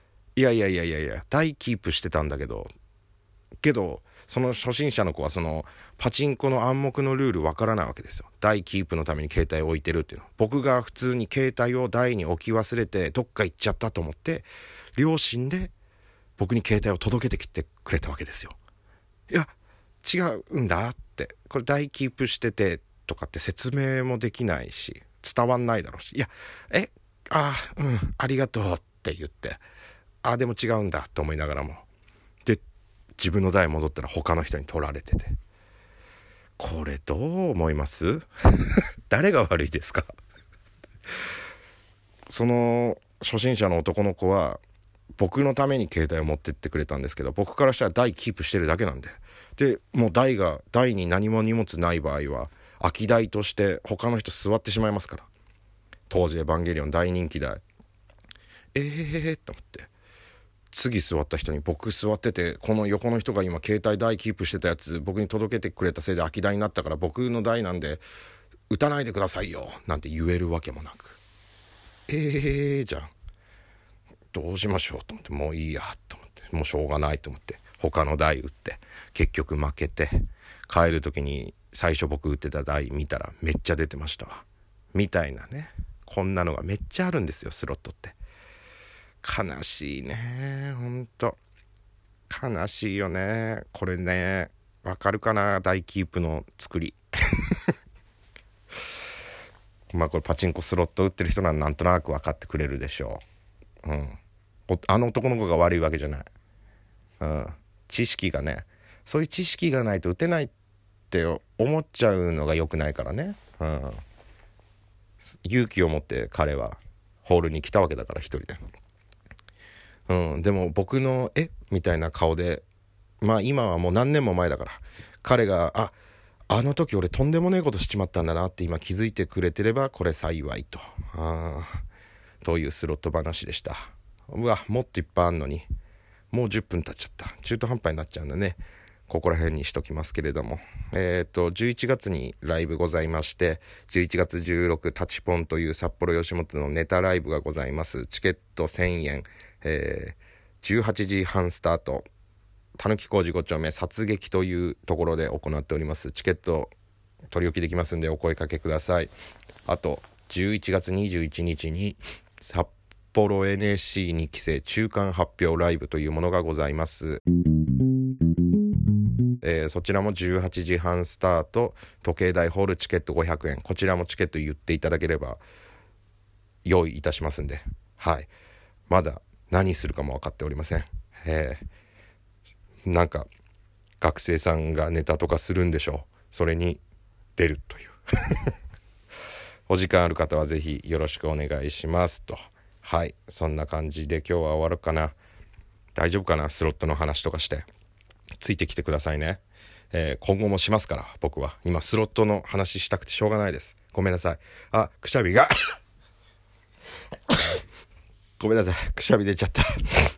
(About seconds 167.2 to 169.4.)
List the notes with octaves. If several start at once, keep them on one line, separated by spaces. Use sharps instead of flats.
F2
D#2
C2
C3
E2
F2
G#3
D#1
G#2
A#1
B2